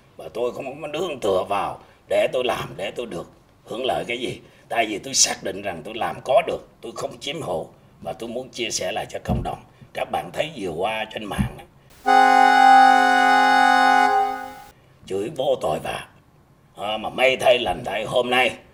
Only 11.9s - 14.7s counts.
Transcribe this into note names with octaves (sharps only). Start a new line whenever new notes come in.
C4 G#4 F#5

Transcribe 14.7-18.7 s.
chửi vô tội vạ. À, mà may thay lành thay hôm nay